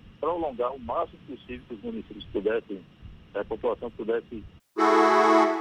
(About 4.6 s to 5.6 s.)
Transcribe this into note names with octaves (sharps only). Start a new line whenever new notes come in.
A3 E4 F#4 G#4 A4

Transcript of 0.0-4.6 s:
prolongar o máximo possível que os municípios pudessem, a população pudesse